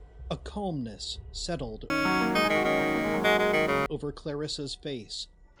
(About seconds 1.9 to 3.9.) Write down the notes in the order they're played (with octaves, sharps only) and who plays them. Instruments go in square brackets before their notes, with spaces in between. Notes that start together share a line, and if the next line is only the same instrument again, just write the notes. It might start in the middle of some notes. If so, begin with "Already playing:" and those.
Already playing: [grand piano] D#3 [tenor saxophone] C#4
[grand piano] F#3
A#3
[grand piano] G#3 [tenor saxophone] D#4
[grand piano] G#4
[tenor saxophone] D#3
[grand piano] F#4
[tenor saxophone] D#3 [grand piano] C#4
[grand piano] D#4
A#3
G#3
F#3
[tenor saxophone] G#3 [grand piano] F#4
[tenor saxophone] G#3 [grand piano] G#4
[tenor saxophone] D#3
C#3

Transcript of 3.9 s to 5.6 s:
over Clarissa's face.